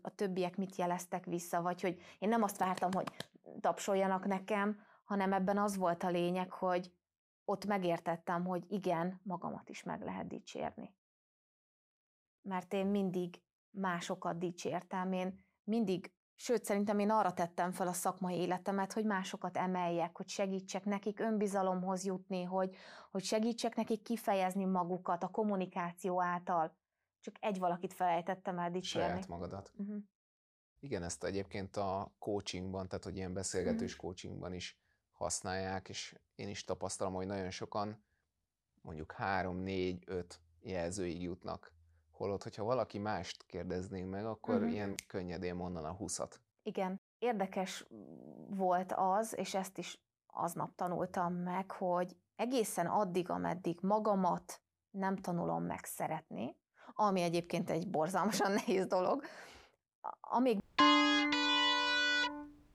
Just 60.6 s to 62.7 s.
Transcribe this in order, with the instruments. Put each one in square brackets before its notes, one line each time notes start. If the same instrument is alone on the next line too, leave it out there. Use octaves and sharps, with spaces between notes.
[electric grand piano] D4 C6 [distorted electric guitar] G#4
[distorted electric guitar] B4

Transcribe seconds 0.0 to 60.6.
a többiek mit jeleztek vissza, vagy hogy én nem azt vártam, hogy tapsoljanak nekem, hanem ebben az volt a lényeg, hogy ott megértettem, hogy igen, magamat is meg lehet dicsérni. Mert én mindig másokat dicsértem, én mindig, sőt, szerintem én arra tettem fel a szakmai életemet, hogy másokat emeljek, hogy segítsek nekik önbizalomhoz jutni, hogy, hogy segítsek nekik kifejezni magukat a kommunikáció által csak egy valakit felejtettem el dicsérni. Saját magadat. Uh-huh. Igen, ezt egyébként a coachingban, tehát hogy ilyen beszélgetős uh-huh. coachingban is használják, és én is tapasztalom, hogy nagyon sokan mondjuk három, négy, öt jelzőig jutnak. Holott, hogyha valaki mást kérdeznénk meg, akkor uh-huh. ilyen könnyedén mondana húszat. Igen. Érdekes volt az, és ezt is aznap tanultam meg, hogy egészen addig, ameddig magamat nem tanulom meg szeretni, ami egyébként egy borzalmasan nehéz dolog. Amíg